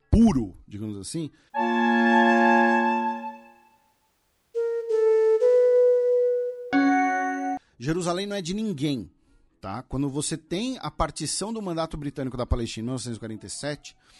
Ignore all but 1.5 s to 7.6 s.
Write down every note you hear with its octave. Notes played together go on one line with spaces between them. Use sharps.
A#3 F4 C#5 G#5 A5
A#4
A4
B4
C#4 F#4 F#5